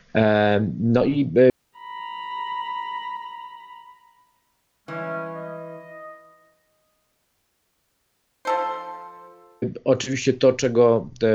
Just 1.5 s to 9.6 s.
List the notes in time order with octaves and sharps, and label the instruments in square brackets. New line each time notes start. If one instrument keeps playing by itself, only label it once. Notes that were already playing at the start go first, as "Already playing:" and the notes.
[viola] A#5 B5
[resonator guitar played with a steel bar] E3 [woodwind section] G3 G#3 C#4
[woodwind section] D#5
[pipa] F3 A4 C5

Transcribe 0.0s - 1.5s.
No i e,